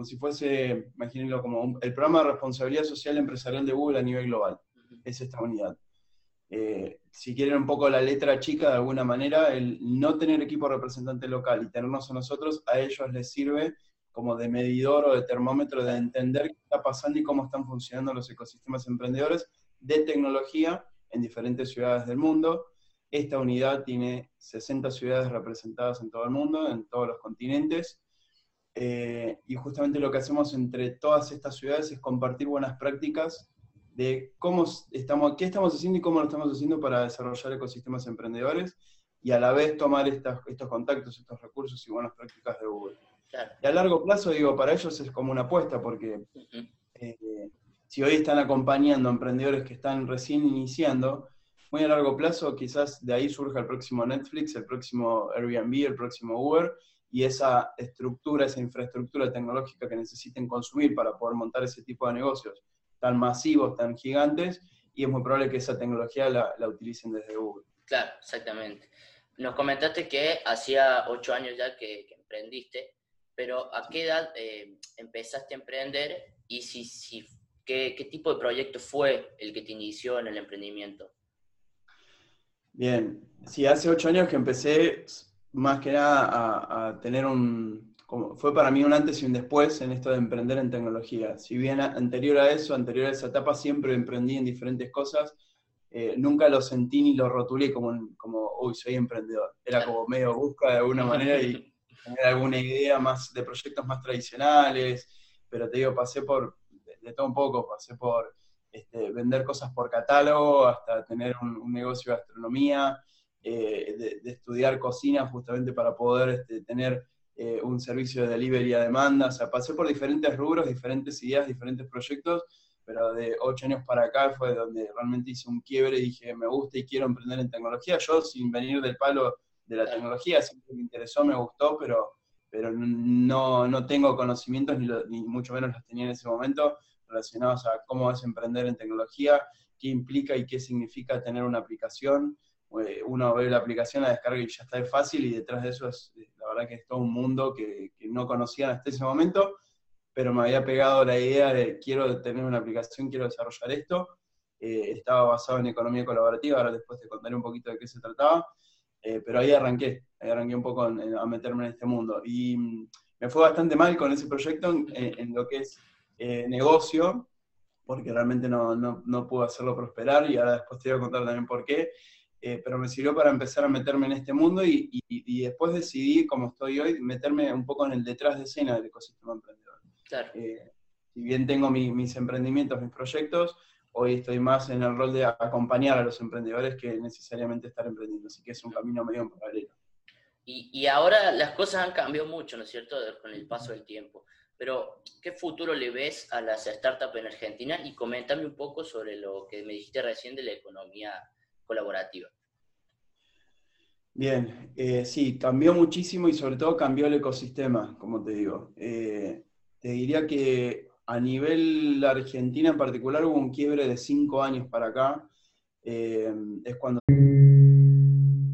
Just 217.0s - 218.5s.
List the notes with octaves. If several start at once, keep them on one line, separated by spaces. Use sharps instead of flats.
C#3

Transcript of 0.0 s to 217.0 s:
si fuese, imagínenlo como el programa de responsabilidad social empresarial de Google a nivel global. Es esta unidad. Eh, si quieren un poco la letra chica de alguna manera, el no tener equipo representante local y tenernos a nosotros, a ellos les sirve como de medidor o de termómetro de entender qué está pasando y cómo están funcionando los ecosistemas emprendedores de tecnología en diferentes ciudades del mundo esta unidad tiene 60 ciudades representadas en todo el mundo, en todos los continentes, eh, y justamente lo que hacemos entre todas estas ciudades es compartir buenas prácticas de cómo estamos, qué estamos haciendo y cómo lo estamos haciendo para desarrollar ecosistemas emprendedores y a la vez tomar estos contactos, estos recursos y buenas prácticas de Google. Y a largo plazo, digo, para ellos es como una apuesta porque eh, si hoy están acompañando a emprendedores que están recién iniciando, muy a largo plazo quizás de ahí surja el próximo Netflix, el próximo Airbnb, el próximo Uber, y esa estructura, esa infraestructura tecnológica que necesiten consumir para poder montar ese tipo de negocios tan masivos, tan gigantes, y es muy probable que esa tecnología la, utilicen desde Google. Claro, exactamente. Nos comentaste que hacía ocho años ya que, emprendiste, pero ¿a qué edad eh, empezaste a emprender y si, si, qué, qué tipo de proyecto fue el que te inició en el emprendimiento? Bien, sí, hace ocho años que empecé más que nada a, tener un, como, fue para mí un antes y un después en esto de emprender en tecnología. Si bien anterior a eso, anterior a esa etapa, siempre emprendí en diferentes cosas, eh, nunca lo sentí ni lo rotulé como, como, uy, soy emprendedor. Era como medio busca de alguna manera y tener alguna idea más de proyectos más tradicionales, pero te digo, pasé por, de, todo un poco, pasé por este, vender cosas por catálogo hasta tener un negocio de gastronomía. Eh, de, estudiar cocina justamente para poder este, tener eh, un servicio de delivery a demanda. O sea, pasé por diferentes rubros, diferentes ideas, diferentes proyectos, pero de ocho años para acá fue donde realmente hice un quiebre y dije, me gusta y quiero emprender en tecnología. Yo, sin venir del palo de la tecnología, siempre me interesó, me gustó, pero, pero no, no tengo conocimientos, ni, ni mucho menos los tenía en ese momento, relacionados a cómo es emprender en tecnología, qué implica y qué significa tener una aplicación, eh, uno ve la aplicación, la descarga y ya está es fácil y detrás de eso es, eh, la verdad que es todo un mundo que, no conocían hasta ese momento, pero me había pegado la idea de quiero tener una aplicación, quiero desarrollar esto. Eh, estaba basado en economía colaborativa, ahora después te contaré un poquito de qué se trataba, pero ahí arranqué, ahí arranqué un poco a meterme en este mundo. Y mm, me fue bastante mal con ese proyecto en, lo que es negocio, porque realmente no, no, no pude hacerlo prosperar y ahora después te voy a contar también por qué. Eh, pero me sirvió para empezar a meterme en este mundo y, después decidí, como estoy hoy, meterme un poco en el detrás de escena del ecosistema emprendedor. Eh, si bien tengo mis emprendimientos, mis proyectos, hoy estoy más en el rol de acompañar a los emprendedores que necesariamente estar emprendiendo, así que es un camino medio en paralelo. Y, y ahora las cosas han cambiado mucho, ¿no es cierto?, con el paso del tiempo. Pero, ¿qué futuro le ves a las startups en Argentina? Y coméntame un poco sobre lo que me dijiste recién de la economía colaborativa. Bien, eh, sí, cambió muchísimo y sobre todo cambió el ecosistema, como te digo. Eh, te diría que a nivel Argentina en particular hubo un quiebre de cinco años para acá. Eh, es cuando